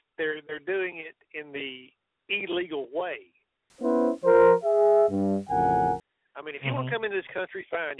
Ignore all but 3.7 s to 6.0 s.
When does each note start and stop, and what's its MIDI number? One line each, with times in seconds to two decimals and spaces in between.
3.82 4.10 59
3.82 4.10 61
3.82 4.10 64
3.82 4.10 71
3.82 4.10 72
4.25 4.53 53
4.25 4.53 70
4.25 4.53 72
4.64 5.06 68
4.64 5.06 76
5.10 5.36 43
5.50 5.93 33
5.50 5.93 41
5.50 5.93 49
5.50 5.93 70
5.50 5.93 78
5.50 5.93 80